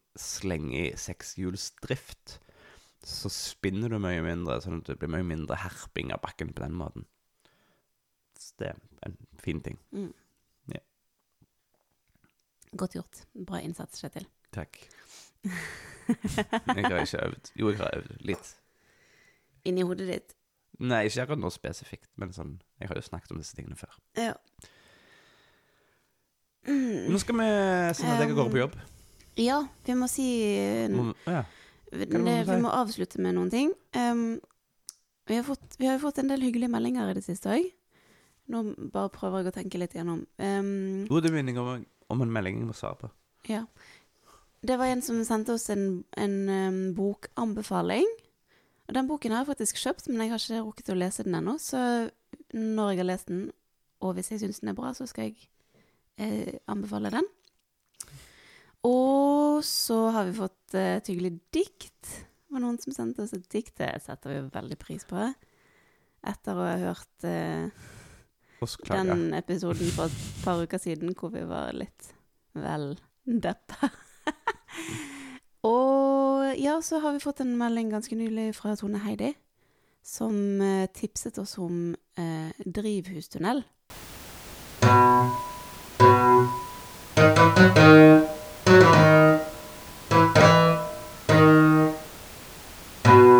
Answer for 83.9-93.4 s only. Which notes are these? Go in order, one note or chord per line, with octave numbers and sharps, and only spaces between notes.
B2
B2
D#3
E3
F#3
D#3
F#3
E3
D#3
E3
D#3
E3
D#3
B2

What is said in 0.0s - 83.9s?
slenge i sekshjulsdrift, så spinner du mye mindre, sånn at det blir mye mindre herping av bakken på den måten. Så det er en fin ting. Mm. Ja. Godt gjort. Bra innsats, Kjetil. Takk. Jeg har ikke øvd. Jo, jeg har øvd litt. Inni hodet ditt. Nei, ikke akkurat nå spesifikt, men sånn Jeg har jo snakket om disse tingene før. Ja. Nå skal vi sende deg av gårde på jobb. ja, vi må si Må- Ja. Si? Vi må avslutte med noen ting. Um, vi, har fått, vi har jo fått en del hyggelige meldinger i det siste òg. Nå bare prøver jeg å tenke litt gjennom. Um, Jo, det minner om, om en melding jeg må svare på. Ja. Det var en som sendte oss en, en um, bokanbefaling. Og den boken har jeg faktisk kjøpt, men jeg har ikke rukket å lese den ennå. Så når jeg har lest den, og hvis jeg syns den er bra, så skal jeg eh, anbefale den. Og så har vi fått eh, et hyggelig dikt. Det var noen som sendte oss et dikt. Det setter vi veldig pris på. Etter å ha hørt uh, den episoden for et par uker siden hvor vi var litt vel deppa. og ja, så har vi fått en melding ganske nylig fra Tone Heidi, som uh, tipset oss om uh, drivhustunnel.